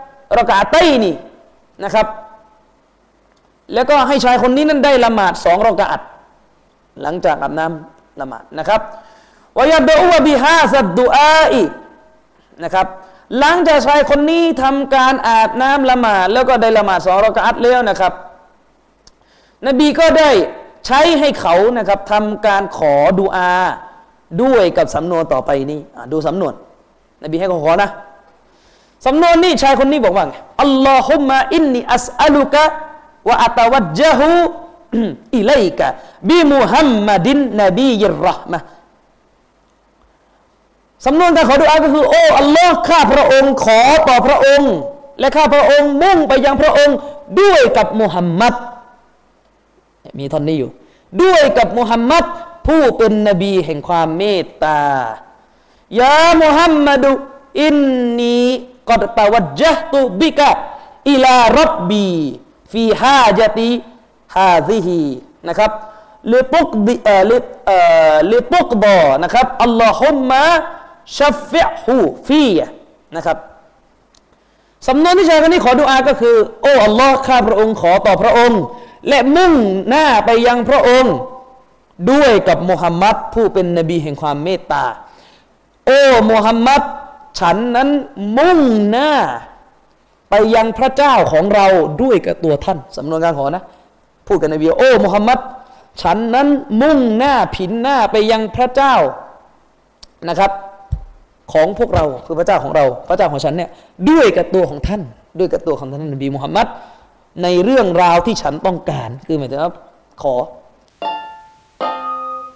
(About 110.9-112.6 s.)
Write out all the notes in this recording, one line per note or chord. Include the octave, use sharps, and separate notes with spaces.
F5 A5
C4 F5 A5 D#6